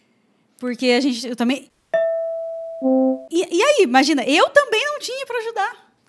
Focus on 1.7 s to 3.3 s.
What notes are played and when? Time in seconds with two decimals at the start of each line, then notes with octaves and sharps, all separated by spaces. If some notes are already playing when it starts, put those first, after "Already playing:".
1.94 E5
2.83 C4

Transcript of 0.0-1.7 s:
Porque a gente eu também.